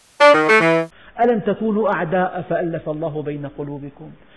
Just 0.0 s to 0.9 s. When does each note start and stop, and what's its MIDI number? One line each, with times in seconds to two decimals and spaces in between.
0.21 0.33 62
0.34 0.44 51
0.49 0.57 57
0.60 0.80 52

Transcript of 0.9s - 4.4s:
ألم تكونوا أعداء فألف الله بين قلوبكم؟